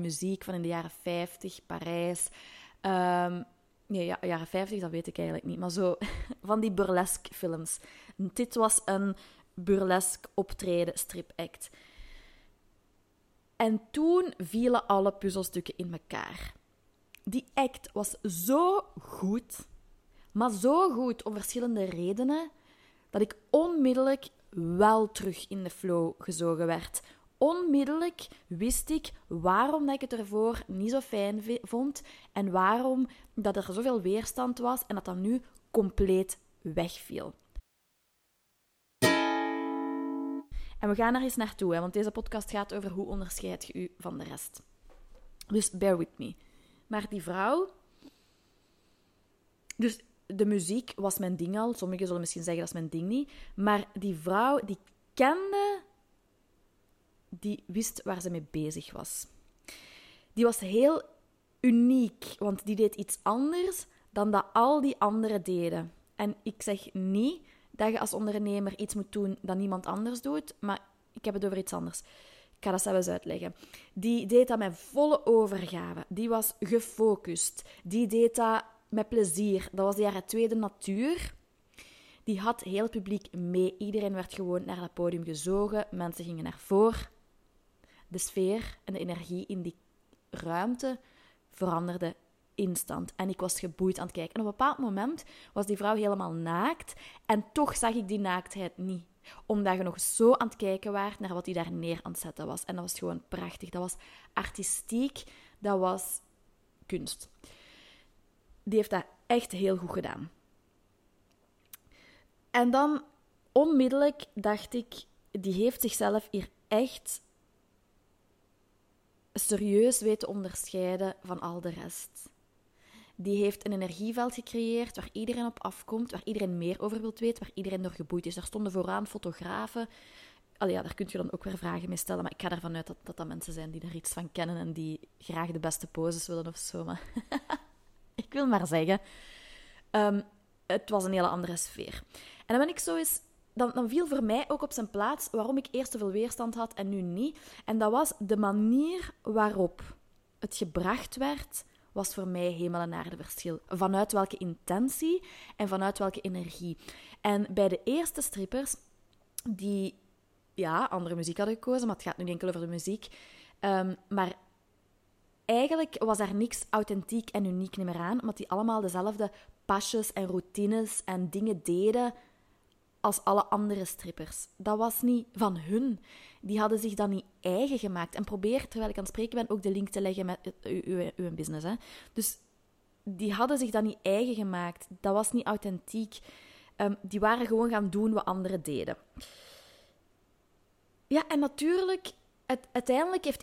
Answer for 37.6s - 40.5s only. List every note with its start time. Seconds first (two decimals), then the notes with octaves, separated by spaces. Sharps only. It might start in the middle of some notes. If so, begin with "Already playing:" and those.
39.02 C#4 E4 F#4 A4 D#5 G#5